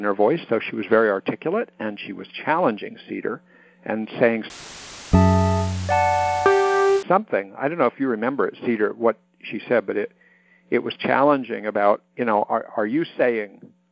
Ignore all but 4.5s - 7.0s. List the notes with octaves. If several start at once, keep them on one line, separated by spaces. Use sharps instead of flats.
F#2 G#4 E5 A5
D5 F#5 A5
G4